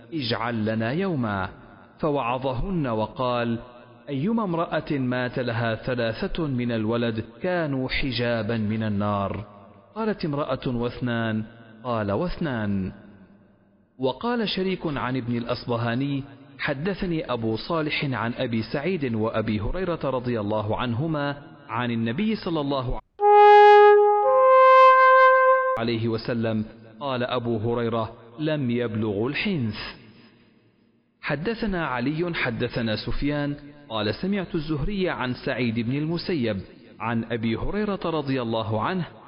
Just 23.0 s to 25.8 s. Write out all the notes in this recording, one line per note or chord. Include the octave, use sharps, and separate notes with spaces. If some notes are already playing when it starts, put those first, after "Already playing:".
G#4
C5